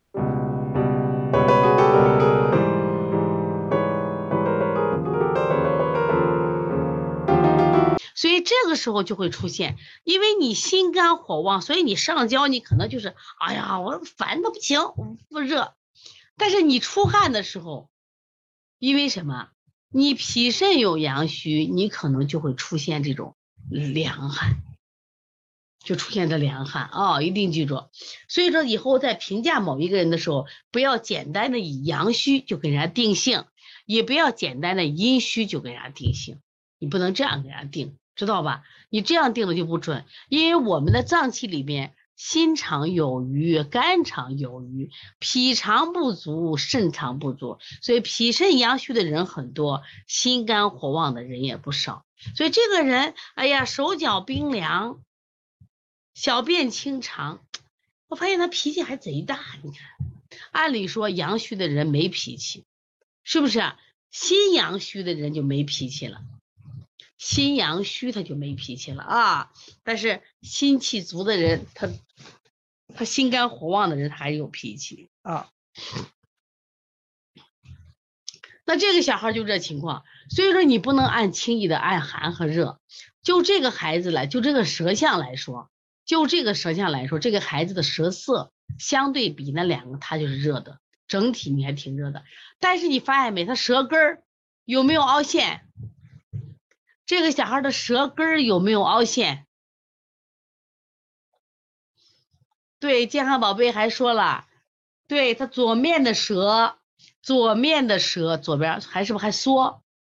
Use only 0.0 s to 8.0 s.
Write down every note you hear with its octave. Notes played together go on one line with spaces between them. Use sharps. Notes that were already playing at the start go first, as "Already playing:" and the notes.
C#2 B2 G3
C#2 B2 G3
C#2 B2 G3 B4 C#5
B4 C#5
F#4 G#4
G4 A4
C#2 B2 G3 A#4
A4
G#4 A#4
G#2 E3 G3 C5 D5
G#2 E3 G3
G#2 E3 G3 B4 C#5
G#2 E3 G3 B4 C#5
A#4 C5
B4 C#5
G#4 A#4
D#2 C#3 F3
F#4 G#4
A#4
G4 A4
C5 D5
D#2 C#3 F3 B4 C#5
B4 C#5
B4 C#5
A#4 C5
D#2 C#3 F3 A4 B4
D#2 C#3 F3
D#2 D3 F3 F4 G4
D#4 F4
F4 G4
E4 F#4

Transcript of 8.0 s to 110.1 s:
所以这个时候就会出现，因为你心肝火旺，所以你上焦你可能就是，哎呀，我烦的不行，我不热，但是你出汗的时候。因为什么？你脾肾有阳虚，你可能就会出现这种凉汗，就出现这凉汗啊！一定记住。所以说以后在评价某一个人的时候，不要简单的以阳虚就给人家定性，也不要简单的阴虚就给人家定性，你不能这样给人家定，知道吧？你这样定的就不准，因为我们的脏器里面。心肠有余，肝肠有余，脾肠不足，肾肠不足，所以脾肾阳虚的人很多，心肝火旺的人也不少。所以这个人，哎呀，手脚冰凉，小便清长，我发现他脾气还贼大。你看，按理说阳虚的人没脾气，是不是？心阳虚的人就没脾气了。心阳虚，他就没脾气了啊。但是心气足的人，他他心肝火旺的人，他还有脾气啊。那这个小孩就这情况，所以说你不能按轻易的按寒和热。就这个孩子来，就这个舌象来说，就这个舌象来说，这个孩子的舌色相对比那两个，他就是热的，整体你还挺热的。但是你发现没，他舌根儿有没有凹陷？这个小孩的舌根儿有没有凹陷？对，健康宝贝还说了，对他左面的舌，左面的舌左边还是不还缩？